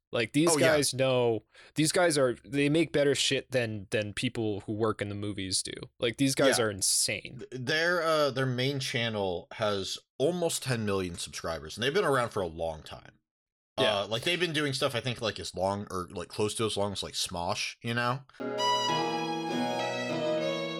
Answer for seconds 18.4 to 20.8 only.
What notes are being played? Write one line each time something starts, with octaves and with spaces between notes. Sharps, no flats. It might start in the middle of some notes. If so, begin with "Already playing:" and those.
Already playing: B2 G#3 C#4 G#4
B5
E3 A#3 E4 G#5
B2 F#3 B3 F#4 G#5
E5
E3 A#3 E4 B4 D#5
C#5